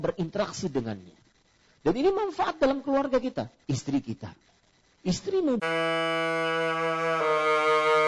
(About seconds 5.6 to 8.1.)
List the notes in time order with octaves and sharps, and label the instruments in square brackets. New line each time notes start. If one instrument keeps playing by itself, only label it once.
[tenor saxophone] E3
D#3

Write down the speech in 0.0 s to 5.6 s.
berinteraksi dengannya. Dan ini manfaat dalam keluarga kita, istri kita. Istrimu